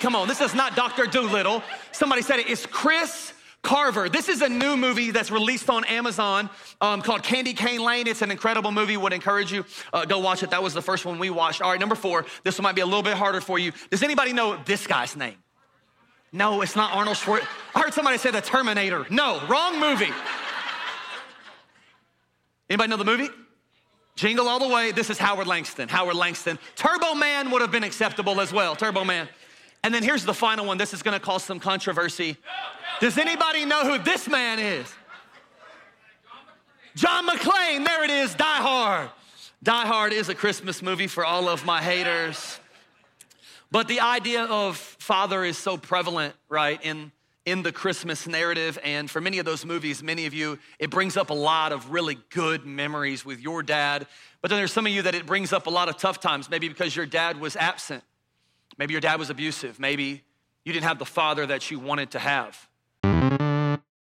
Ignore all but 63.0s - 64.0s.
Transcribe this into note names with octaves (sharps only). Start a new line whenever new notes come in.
G2
E2
C3
C#3
D3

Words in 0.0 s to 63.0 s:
Come on, this is not Dr. Dolittle. Somebody said it. It's Chris Carver. This is a new movie that's released on Amazon um, called Candy Cane Lane. It's an incredible movie. Would encourage you uh, go watch it. That was the first one we watched. All right, number four. This one might be a little bit harder for you. Does anybody know this guy's name? No, it's not Arnold Schwarzenegger. I heard somebody say the Terminator. No, wrong movie. Anybody know the movie? Jingle all the way. This is Howard Langston. Howard Langston. Turbo Man would have been acceptable as well. Turbo Man. And then here's the final one. This is going to cause some controversy. Does anybody know who this man is? John McClane. There it is, Die Hard. Die Hard is a Christmas movie for all of my haters. But the idea of father is so prevalent, right, in, in the Christmas narrative. And for many of those movies, many of you, it brings up a lot of really good memories with your dad. But then there's some of you that it brings up a lot of tough times, maybe because your dad was absent. Maybe your dad was abusive. Maybe you didn't have the father that you wanted to have.